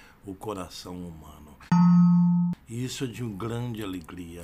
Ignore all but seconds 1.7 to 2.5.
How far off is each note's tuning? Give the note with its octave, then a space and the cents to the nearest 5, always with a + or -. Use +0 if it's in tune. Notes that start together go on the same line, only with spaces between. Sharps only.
F3 +0 A5 +10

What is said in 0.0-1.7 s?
o coração humano.